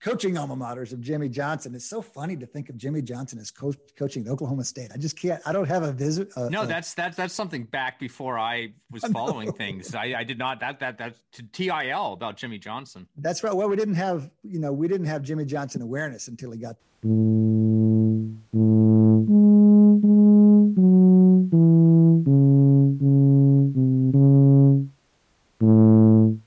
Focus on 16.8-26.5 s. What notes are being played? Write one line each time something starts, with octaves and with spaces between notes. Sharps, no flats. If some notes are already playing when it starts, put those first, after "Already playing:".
A2
A2
G#3
G#3
F#3
E3
C#3
C#3
C3
C#3
A2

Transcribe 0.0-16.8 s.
coaching alma maters of Jimmy Johnson. It's so funny to think of Jimmy Johnson as coach, coaching Oklahoma State. I just can't. I don't have a visit. Uh, no, that's that's that's something back before I was following things. I, I did not that that that to TIL about Jimmy Johnson. That's right. Well, we didn't have you know we didn't have Jimmy Johnson awareness until he got